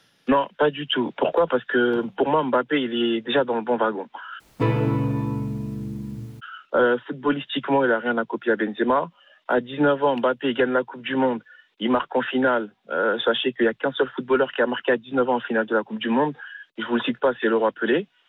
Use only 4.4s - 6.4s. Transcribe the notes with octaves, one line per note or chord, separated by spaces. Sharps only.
C#2 A#2 C#4 E4 A4 B4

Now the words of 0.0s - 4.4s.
Non, pas du tout. Pourquoi? Parce que pour moi, Mbappé, il est déjà dans le bon wagon.